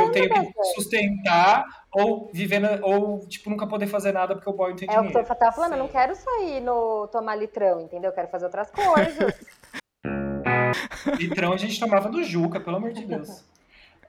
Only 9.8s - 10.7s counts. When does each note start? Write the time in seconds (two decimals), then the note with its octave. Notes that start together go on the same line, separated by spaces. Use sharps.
10.05 C#2
10.46 B2 G#3 B3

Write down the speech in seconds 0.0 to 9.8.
que eu tenho que Beto. sustentar ou viver na- ou, tipo, nunca poder fazer nada porque o boy não tem É o que dinheiro. eu tava falando, eu não quero só ir no tomar litrão, entendeu? Eu quero fazer outras coisas.